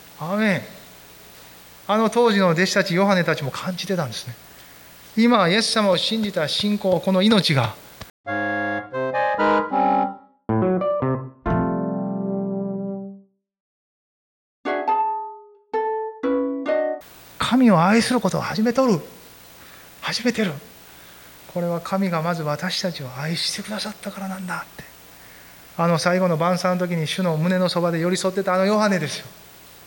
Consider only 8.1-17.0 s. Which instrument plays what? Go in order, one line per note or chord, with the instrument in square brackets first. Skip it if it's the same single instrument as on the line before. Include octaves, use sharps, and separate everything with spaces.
[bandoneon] G#2 C#5 F5
C3 C5
C5 D5 D#5 G#5
G#3 D#4 A#4 B4 B5 F6
G3 C4 C#4
[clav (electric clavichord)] A2
F#3
D5
C3
[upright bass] C3 F3 [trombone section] G3 [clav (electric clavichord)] A3 F4
[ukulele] D4 F#4 G#4 E5
G#4 A5
A4
C#4 E4 B4
D4 F#4 D#5